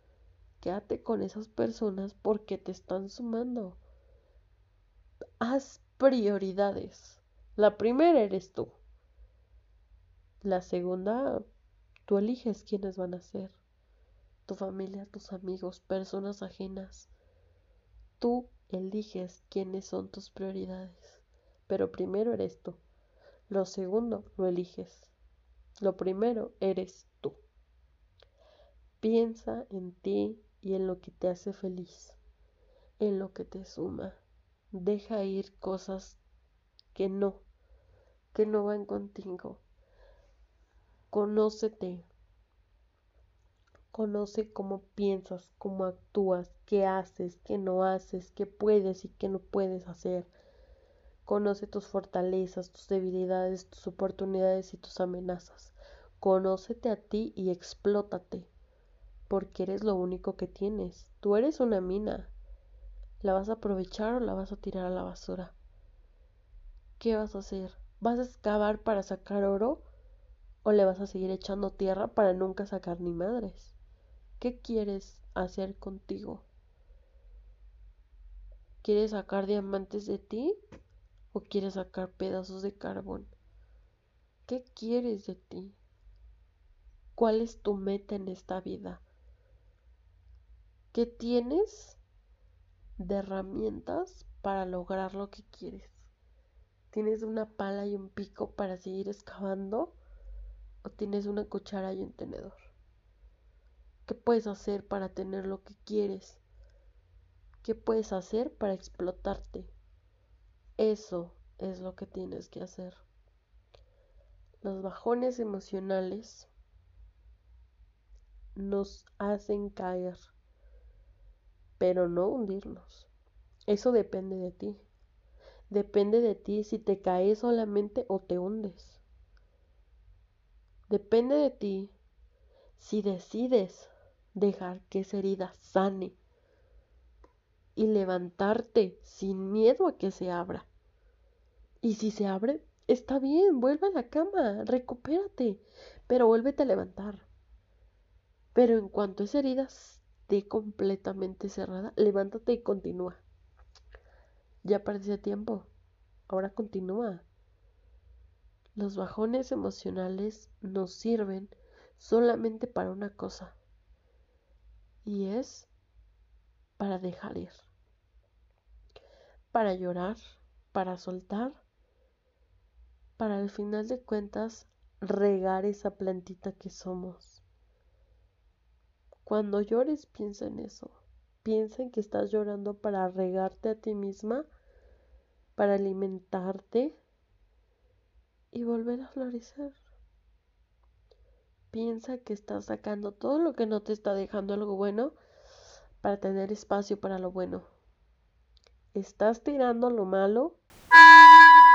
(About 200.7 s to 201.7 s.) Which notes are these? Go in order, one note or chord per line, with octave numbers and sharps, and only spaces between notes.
B5 G#6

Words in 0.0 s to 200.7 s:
Quédate con esas personas porque te están sumando. Haz prioridades. La primera eres tú. La segunda, tú eliges quiénes van a ser. Tu familia, tus amigos, personas ajenas. Tú eliges quiénes son tus prioridades. Pero primero eres tú. Lo segundo, lo eliges. Lo primero eres tú. Piensa en ti y en lo que te hace feliz, en lo que te suma. Deja ir cosas que no, que no van contigo Conócete. Conoce cómo piensas, cómo actúas, qué haces, qué no haces, qué puedes y qué no puedes hacer. Conoce tus fortalezas, tus debilidades, tus oportunidades y tus amenazas. Conócete a ti y explótate, porque eres lo único que tienes. Tú eres una mina. ¿La vas a aprovechar o la vas a tirar a la basura? ¿Qué vas a hacer? ¿Vas a excavar para sacar oro? ¿O le vas a seguir echando tierra para nunca sacar ni madres? ¿Qué quieres hacer contigo? ¿Quieres sacar diamantes de ti? ¿O quieres sacar pedazos de carbón? ¿Qué quieres de ti? ¿Cuál es tu meta en esta vida? ¿Qué tienes de herramientas para lograr lo que quieres? ¿Tienes una pala y un pico para seguir excavando? o tienes una cuchara y un tenedor. ¿Qué puedes hacer para tener lo que quieres? ¿Qué puedes hacer para explotarte? Eso es lo que tienes que hacer. Los bajones emocionales nos hacen caer, pero no hundirnos. Eso depende de ti. Depende de ti si te caes solamente o te hundes. Depende de ti si decides dejar que esa herida sane y levantarte sin miedo a que se abra. Y si se abre, está bien, vuelve a la cama, recupérate, pero vuélvete a levantar. Pero en cuanto esa herida esté completamente cerrada, levántate y continúa. Ya perdiste tiempo, ahora continúa. Los bajones emocionales nos sirven solamente para una cosa y es para dejar ir, para llorar, para soltar, para al final de cuentas regar esa plantita que somos. Cuando llores, piensa en eso. Piensa en que estás llorando para regarte a ti misma, para alimentarte y volver a florecer. Piensa que estás sacando todo lo que no te está dejando algo bueno para tener espacio para lo bueno. Estás tirando lo malo